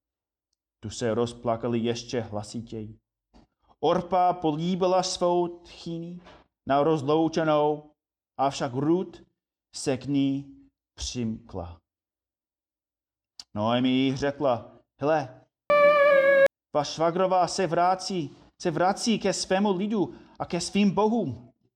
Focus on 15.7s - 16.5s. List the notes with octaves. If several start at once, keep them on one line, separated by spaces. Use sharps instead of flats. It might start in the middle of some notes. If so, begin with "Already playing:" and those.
Already playing: D5
C#5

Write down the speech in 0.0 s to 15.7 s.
Tu se rozplakali ještě hlasitěji. Orpa políbila svou tchýni na rozloučenou, avšak Ruth se k ní přimkla. Noemi jí řekla, hle,